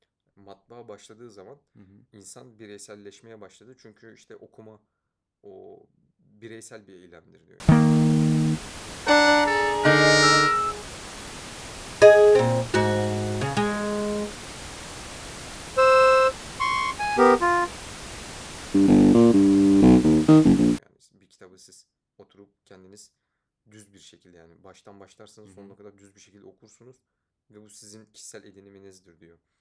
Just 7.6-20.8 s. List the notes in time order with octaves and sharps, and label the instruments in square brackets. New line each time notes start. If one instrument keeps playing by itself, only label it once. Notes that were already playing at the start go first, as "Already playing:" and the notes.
[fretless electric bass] D#3 A#3
[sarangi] D4 [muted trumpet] F#5 [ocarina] A#5
[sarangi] G#4 [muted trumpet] A4
[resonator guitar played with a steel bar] D3 D#4 [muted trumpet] A#4
[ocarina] E6
[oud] G#4 D#5
A#2 C4
G#2 F#4
C#3
G#3
[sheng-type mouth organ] C5 E6
C6 C#6
G#5
B3 G4 A#4
F4
[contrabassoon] G2
G1
A#2
G2
B1
D#2
D#3
F#1
A#1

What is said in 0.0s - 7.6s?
Matbaa başladığı zaman Hı hı. insan bireyselleşmeye başladı. Çünkü işte okuma o bireysel bir eylemdir diyor.